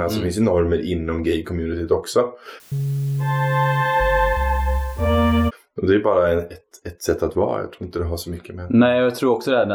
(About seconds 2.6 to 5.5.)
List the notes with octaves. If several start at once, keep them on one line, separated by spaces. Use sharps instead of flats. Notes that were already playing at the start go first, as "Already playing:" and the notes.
C#3
C5 A5
G1
C2
E2 A#3 D5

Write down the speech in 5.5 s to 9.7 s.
Det är bara en, ett, ett sätt att vara. Jag tror inte det har så mycket med... Nej, jag tror också det.